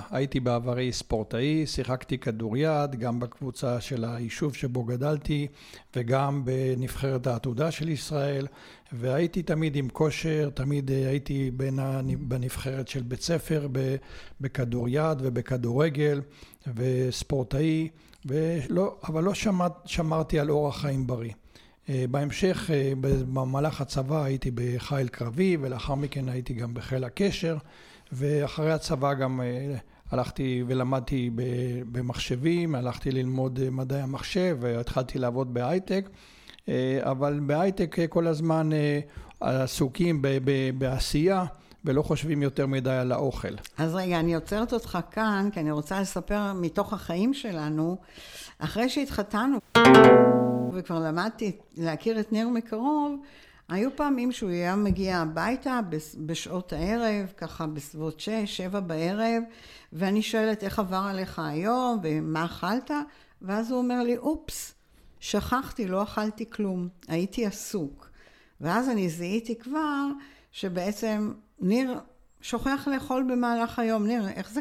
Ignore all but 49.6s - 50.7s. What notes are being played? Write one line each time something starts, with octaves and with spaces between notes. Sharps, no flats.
A#3
C3
A3
B2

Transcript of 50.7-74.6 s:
וכבר למדתי להכיר את ניר מקרוב, היו פעמים שהוא היה מגיע הביתה בשעות הערב, ככה בסביבות שש, שבע בערב, ואני שואלת איך עבר עליך היום ומה אכלת, ואז הוא אומר לי, אופס, שכחתי, לא אכלתי כלום, הייתי עסוק. ואז אני זיהיתי כבר שבעצם ניר שוכח לאכול במהלך היום. ניר, איך זה